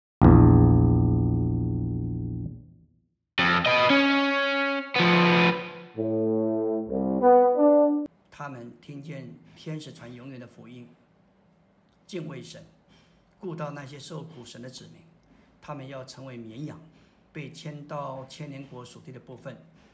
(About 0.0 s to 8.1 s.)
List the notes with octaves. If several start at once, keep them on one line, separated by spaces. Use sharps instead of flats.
A#1 E2
F2
B4 D#5
C#4
F3 B3
A2
C2
B3
D4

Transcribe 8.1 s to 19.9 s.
他们听见天使传永远的福音，敬畏神，顾到那些受苦神的子民，他们要成为绵羊，被迁到千年国属地的部分，